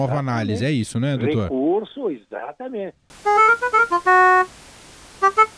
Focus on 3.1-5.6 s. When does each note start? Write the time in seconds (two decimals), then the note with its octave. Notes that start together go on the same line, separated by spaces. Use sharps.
3.26 G#4
3.37 A4
3.48 A#4
3.62 B4
3.73 A4
3.78 A#4
3.91 F4
4.06 F#4
5.22 G4
5.37 A4